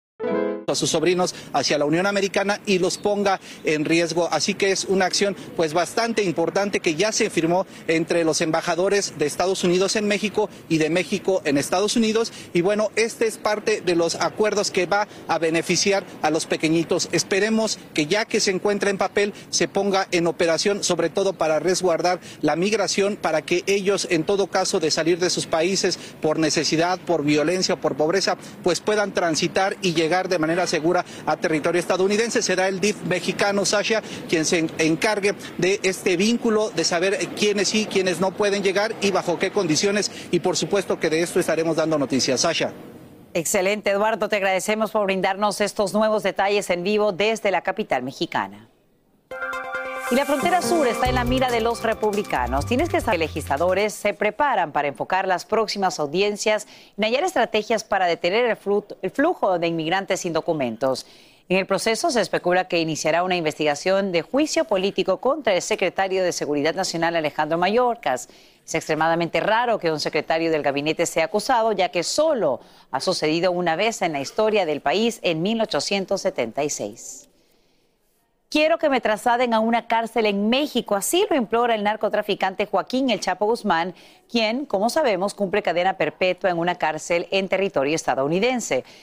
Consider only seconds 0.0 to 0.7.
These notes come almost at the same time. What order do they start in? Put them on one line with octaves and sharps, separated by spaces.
A4 B3 E4 G#3 C5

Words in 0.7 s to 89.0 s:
o a sus sobrinos hacia la Unión Americana y los ponga en riesgo. Así que es una acción pues bastante importante que ya se firmó entre los embajadores de Estados Unidos en México y de México en Estados Unidos. Y bueno, este es parte de los acuerdos que va a beneficiar a los pequeñitos. Esperemos que ya que se encuentra en papel se ponga en operación, sobre todo para resguardar la migración, para que ellos, en todo caso de salir de sus países por necesidad, por violencia por pobreza, pues puedan transitar y llegar de manera segura a territorio estadounidense. Será el DIF mexicano, Sasha, quien se en- encargue de este vínculo, de saber quiénes sí, quiénes no pueden llegar y bajo qué condiciones. Y por supuesto que de esto estaremos dando noticias. Sasha. Excelente, Eduardo. Te agradecemos por brindarnos estos nuevos detalles en vivo desde la capital mexicana. Y la frontera sur está en la mira de los republicanos. Tienes que saber que legisladores se preparan para enfocar las próximas audiencias y hallar estrategias para detener el, el flujo de inmigrantes sin documentos. En el proceso se especula que iniciará una investigación de juicio político contra el secretario de Seguridad Nacional Alejandro Mayorkas. Es extremadamente raro que un secretario del gabinete sea acusado, ya que solo ha sucedido una vez en la historia del país en 1876. Quiero que me trasladen a una cárcel en México, así lo implora el narcotraficante Joaquín El Chapo Guzmán, quien, como sabemos, cumple cadena perpetua en una cárcel en territorio estadounidense.